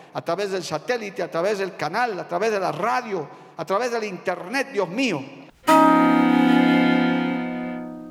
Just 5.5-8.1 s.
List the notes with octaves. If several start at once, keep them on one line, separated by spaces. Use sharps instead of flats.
F3 B3 C#4 D#4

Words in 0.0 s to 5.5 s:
a través del satélite, a través del canal, a través de la radio, a través del internet, Dios mío.